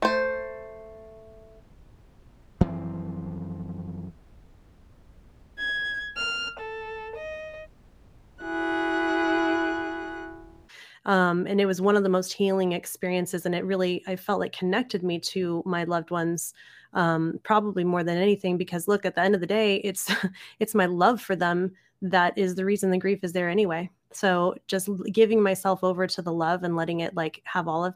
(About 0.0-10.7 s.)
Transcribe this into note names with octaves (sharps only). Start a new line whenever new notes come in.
A3 C5
F#2 E3 F3 C4
G#6
F6
A4
D#5
E4 F#4 G#4 F#6